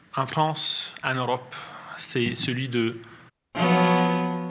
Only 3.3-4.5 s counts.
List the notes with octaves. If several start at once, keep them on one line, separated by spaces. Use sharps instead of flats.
F3 F#3 B3